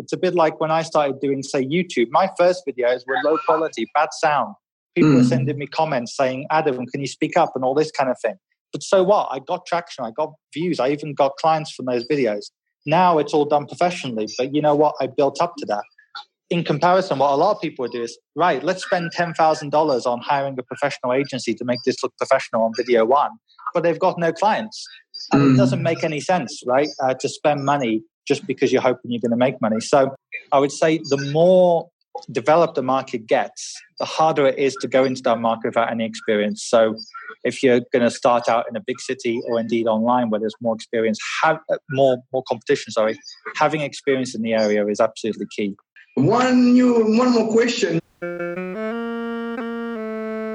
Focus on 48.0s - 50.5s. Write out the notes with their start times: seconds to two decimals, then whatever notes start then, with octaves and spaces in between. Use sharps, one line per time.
48.22 F3
48.39 F3
48.56 F#3
48.75 A3
48.92 A#3
49.57 C4
49.61 A#3
49.96 A3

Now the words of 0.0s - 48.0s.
It's a bit like when I started doing, say, YouTube. My first videos were low quality, bad sound. People mm. were sending me comments saying, Adam, can you speak up and all this kind of thing. But so what? I got traction, I got views, I even got clients from those videos. Now it's all done professionally. But you know what? I built up to that in comparison, what a lot of people would do is, right, let's spend $10,000 on hiring a professional agency to make this look professional on video one, but they've got no clients. And mm. it doesn't make any sense, right, uh, to spend money just because you're hoping you're going to make money. So I would say the more developed the market gets, the harder it is to go into that market without any experience. So if you're going to start out in a big city or indeed online where there's more experience, have uh, more more competition. Sorry, having experience in the area is absolutely key. One new, one more question.